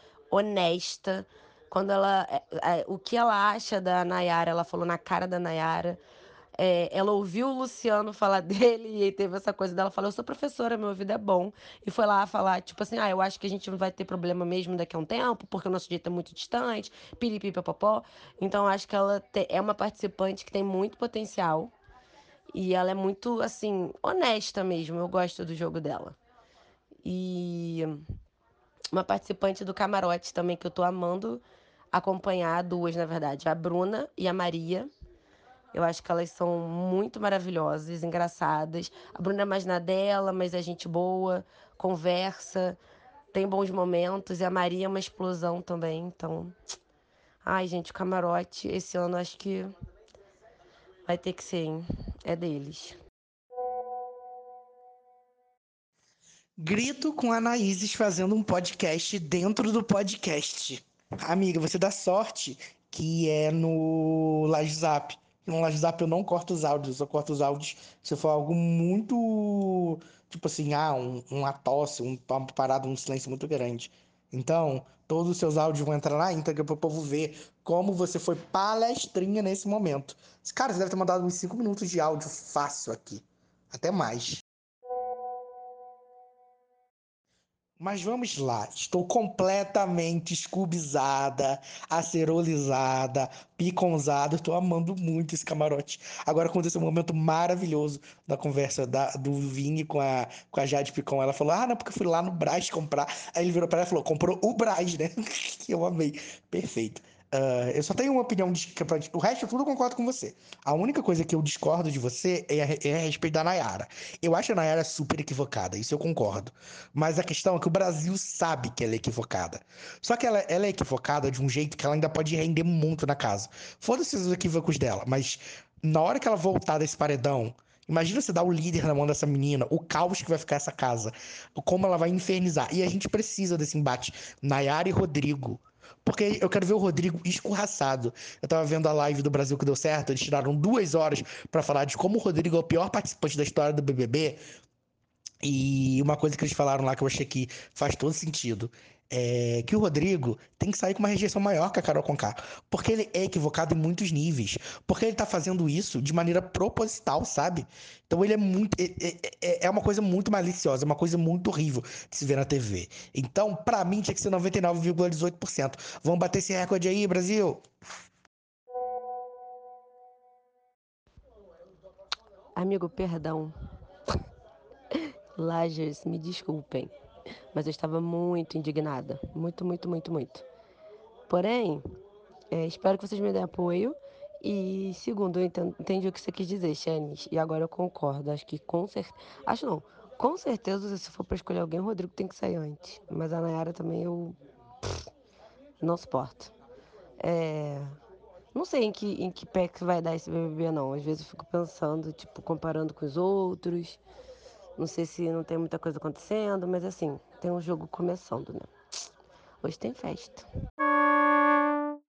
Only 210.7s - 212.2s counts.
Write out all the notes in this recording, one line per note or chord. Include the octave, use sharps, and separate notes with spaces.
D4 C#5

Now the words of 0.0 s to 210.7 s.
honesta. Quando ela. É, é, o que ela acha da Nayara, ela falou na cara da Nayara. É, ela ouviu o Luciano falar dele e teve essa coisa dela falou: Eu sou professora, meu ouvido é bom. E foi lá falar, tipo assim: Ah, eu acho que a gente não vai ter problema mesmo daqui a um tempo, porque o nosso jeito é muito distante, piripipapopó. Então, acho que ela te, é uma participante que tem muito potencial. E ela é muito, assim, honesta mesmo. Eu gosto do jogo dela. E uma participante do camarote também que eu tô amando acompanhar, duas, na verdade, a Bruna e a Maria eu acho que elas são muito maravilhosas, engraçadas. A Bruna é mais na dela, mas é gente boa, conversa, tem bons momentos. E a Maria é uma explosão também. Então, ai, gente, o camarote esse ano acho que vai ter que ser, hein? É deles. Grito com a Anaíses fazendo um podcast dentro do podcast. Amiga, você dá sorte que é no Live Zap no WhatsApp eu não corto os áudios, eu corto os áudios se for algo muito. Tipo assim, ah, um, uma tosse, um, uma parada, um silêncio muito grande. Então, todos os seus áudios vão entrar na íntegra para o povo ver como você foi palestrinha nesse momento. Cara, você deve ter mandado uns 5 minutos de áudio fácil aqui. Até mais. Mas vamos lá, estou completamente escubizada, acerolizada, piconzada, estou amando muito esse camarote. Agora aconteceu um momento maravilhoso da conversa da, do Vini com a, com a Jade Picon. Ela falou, ah, não, porque eu fui lá no Braz comprar. Aí ele virou para ela e falou, comprou o Braz, né? que eu amei. Perfeito. Uh, eu só tenho uma opinião de o resto tudo eu concordo com você. A única coisa que eu discordo de você é a, é a respeito da Nayara. Eu acho a Nayara super equivocada, isso eu concordo. Mas a questão é que o Brasil sabe que ela é equivocada. Só que ela, ela é equivocada de um jeito que ela ainda pode render muito na casa. Foda-se os equívocos dela, mas na hora que ela voltar desse paredão, Imagina você dar o líder na mão dessa menina, o caos que vai ficar essa casa, como ela vai infernizar. E a gente precisa desse embate. Nayara e Rodrigo. Porque eu quero ver o Rodrigo escorraçado. Eu tava vendo a live do Brasil que deu certo, eles tiraram duas horas para falar de como o Rodrigo é o pior participante da história do BBB. E uma coisa que eles falaram lá que eu achei que faz todo sentido é que o Rodrigo tem que sair com uma rejeição maior que a Carol Conká. Porque ele é equivocado em muitos níveis. Porque ele tá fazendo isso de maneira proposital, sabe? Então ele é muito. É, é, é, é uma coisa muito maliciosa, é uma coisa muito horrível de se ver na TV. Então, pra mim, tinha que ser 99,18%. Vamos bater esse recorde aí, Brasil! Amigo, perdão. Lagers, me desculpem, mas eu estava muito indignada. Muito, muito, muito, muito. Porém, é, espero que vocês me deem apoio. E segundo, eu entendi o que você quis dizer, Xanis, e agora eu concordo. Acho que com certeza. Acho não. Com certeza, se for para escolher alguém, o Rodrigo tem que sair antes. Mas a Nayara também eu. Não suporto. É. Não sei em que, em que pé que vai dar esse BBB, não. Às vezes eu fico pensando, tipo, comparando com os outros. Não sei se não tem muita coisa acontecendo, mas assim, tem um jogo começando, né? Hoje tem festa.